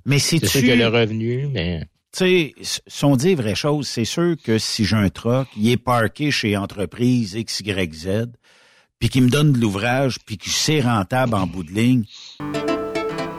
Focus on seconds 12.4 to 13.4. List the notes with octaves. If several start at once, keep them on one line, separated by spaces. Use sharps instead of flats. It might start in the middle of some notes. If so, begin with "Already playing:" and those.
Already playing: G2 D3
A3 D4
C4 E4
E4 A4
G2 E3
C4 E4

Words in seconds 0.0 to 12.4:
Mais c'est sûr que le revenu, mais. Tu sais, si on dit vraie chose, c'est sûr que si j'ai un truck, il est parqué chez entreprise XYZ, puis qu'il me donne de l'ouvrage, puis que c'est rentable en bout de ligne,